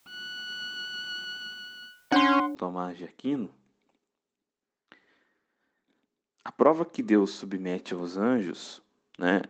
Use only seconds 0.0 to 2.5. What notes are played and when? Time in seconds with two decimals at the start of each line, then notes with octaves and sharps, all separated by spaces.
0.10 F#6
2.12 C#4 D4 C#5 F#5 C6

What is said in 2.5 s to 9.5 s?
Tomás de Aquino, a prova que Deus submete aos anjos, né,